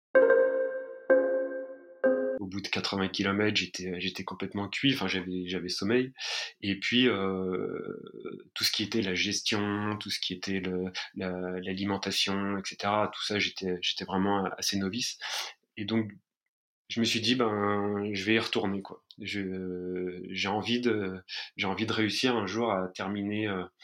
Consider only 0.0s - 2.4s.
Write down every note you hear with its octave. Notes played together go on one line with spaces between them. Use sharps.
C#4 F4 G#4 C5
A#4
C5
C#4 F4 G#4 C5
C4 F4 G#4 C5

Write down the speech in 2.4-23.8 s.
au bout de 80 km, j'étais j'étais complètement cuit. Enfin, j'avais j'avais sommeil. Et puis euh, tout ce qui était la gestion, tout ce qui était l'alimentation, etc. Tout ça, j'étais j'étais vraiment assez novice. Et donc je me suis dit ben je vais y retourner quoi. Je j'ai envie de j'ai envie de réussir un jour à terminer euh,